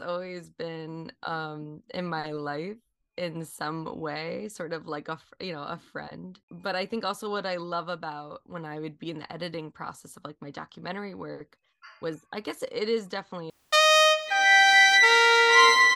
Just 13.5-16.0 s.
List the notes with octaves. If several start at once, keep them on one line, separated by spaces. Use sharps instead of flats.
D#5
G5 B6
A#4
C6 B6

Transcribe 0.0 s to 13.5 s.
always been um in my life in some way sort of like a you know a friend but i think also what i love about when i would be in the editing process of like my documentary work was i guess it is definitely